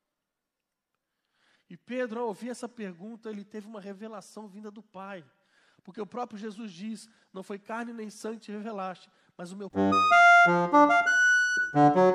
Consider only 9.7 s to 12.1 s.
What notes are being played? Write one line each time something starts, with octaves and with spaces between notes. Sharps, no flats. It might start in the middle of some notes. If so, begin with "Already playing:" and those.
G2
D#6
F5
F3
D4
F5
F#6
D3
F#3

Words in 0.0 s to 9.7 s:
E Pedro, ao ouvir essa pergunta, ele teve uma revelação vinda do Pai. Porque o próprio Jesus diz: Não foi carne nem sangue te revelaste, mas o meu